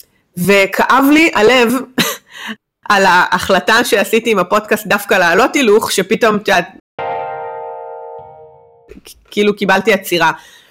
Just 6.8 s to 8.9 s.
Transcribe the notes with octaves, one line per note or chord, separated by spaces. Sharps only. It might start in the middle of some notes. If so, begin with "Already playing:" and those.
A#4 C5 D#5 F5 G5 A5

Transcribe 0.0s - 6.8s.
וכאב לי הלב על ההחלטה שעשיתי עם הפודקאסט דווקא להעלות הילוך, שפתאום